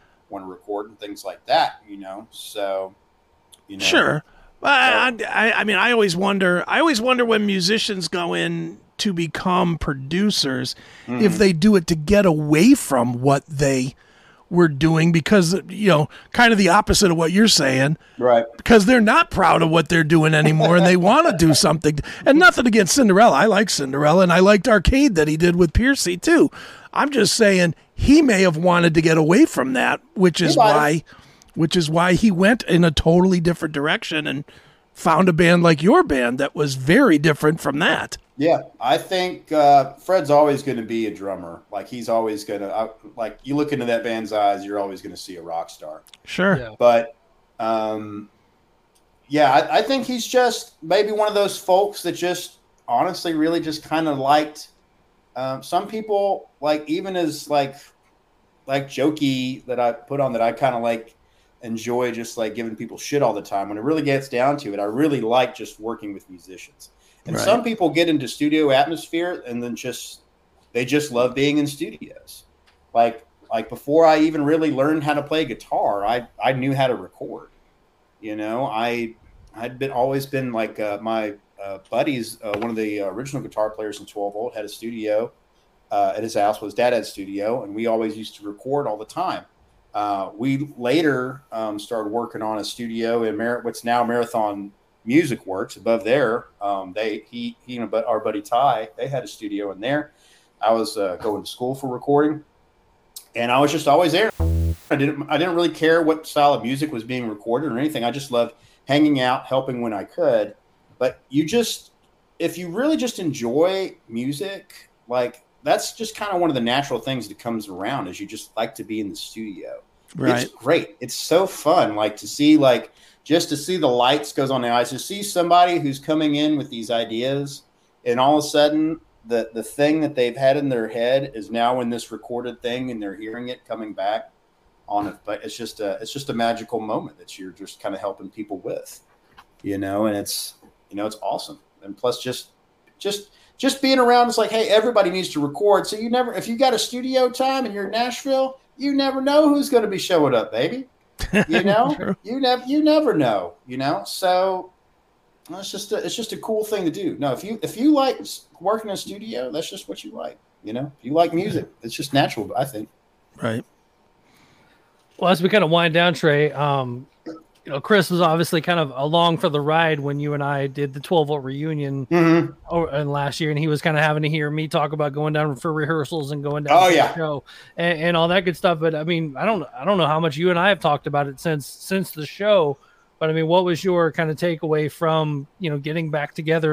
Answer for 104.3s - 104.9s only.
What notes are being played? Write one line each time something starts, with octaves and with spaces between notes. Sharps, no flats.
E2